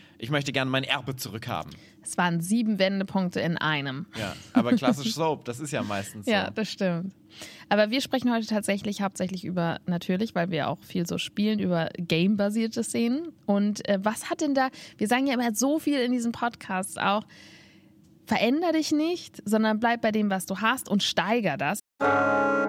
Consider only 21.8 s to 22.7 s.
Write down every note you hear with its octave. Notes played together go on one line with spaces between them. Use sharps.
G#2 D3 G#3 C#4